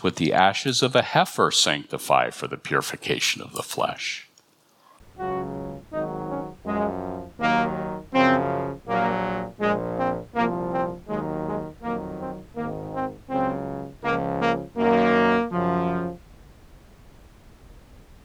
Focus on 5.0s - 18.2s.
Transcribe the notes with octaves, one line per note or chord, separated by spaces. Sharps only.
C#2 C#3 F#3 F#4
G#1 G#2 D#3 F#3 D#4
C#4
F#2 F3 G#3
D#2 D#3 F#3 A#3
F#2 C#3 F3 C4
A#1 A#2 F#3 A#3
A#1 A#2 F3 G#3
C4
C2 A#2 F3 A#3
C4
D#2 D#3 F#3 G#3
G#3
F2 D#3 F#3 A#3
C4
G#1 G#2 D#3 A#3
C4
C#2 C#3 F#3 C4
C#2 C#3 F3 A#3
A#3
F#2 D#3 F#3 A#3
F#2 C#3 F3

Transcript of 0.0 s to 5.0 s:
with the ashes of a heifer sanctify for the purification of the flesh,